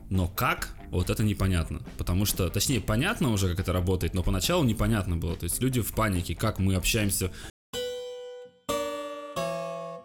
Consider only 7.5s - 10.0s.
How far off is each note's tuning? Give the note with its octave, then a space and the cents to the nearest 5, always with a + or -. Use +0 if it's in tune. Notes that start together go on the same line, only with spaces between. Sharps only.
B4 +0 G5 -10
D4 +15 A#4 +0 D5 -35
E3 +25 C#5 -20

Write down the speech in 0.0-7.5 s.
Но как? Вот это непонятно. Потому что, точнее, понятно уже, как это работает, но поначалу непонятно было. То есть люди в панике, как мы общаемся